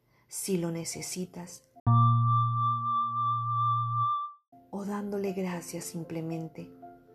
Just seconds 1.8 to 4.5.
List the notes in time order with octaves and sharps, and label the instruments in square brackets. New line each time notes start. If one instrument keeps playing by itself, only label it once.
[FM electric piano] A#2 [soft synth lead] D6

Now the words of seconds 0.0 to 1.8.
si lo necesitas